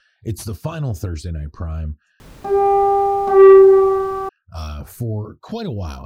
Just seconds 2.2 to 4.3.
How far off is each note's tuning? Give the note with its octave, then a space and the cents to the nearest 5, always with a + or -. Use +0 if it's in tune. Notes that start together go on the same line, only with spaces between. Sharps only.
G4 +25
G4 -25